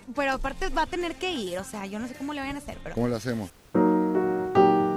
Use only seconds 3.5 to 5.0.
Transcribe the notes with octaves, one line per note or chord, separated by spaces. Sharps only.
F#3 A#3 D#4
F#4
F#3 A#3 D#4 G4